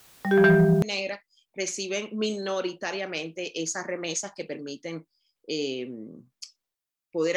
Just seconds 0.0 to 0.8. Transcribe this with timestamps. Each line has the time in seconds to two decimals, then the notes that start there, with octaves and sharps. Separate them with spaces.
0.25 G3
0.31 G4
0.38 F3
0.44 E3